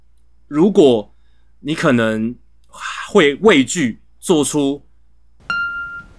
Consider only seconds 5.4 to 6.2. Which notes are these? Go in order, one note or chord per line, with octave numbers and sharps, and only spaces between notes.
F6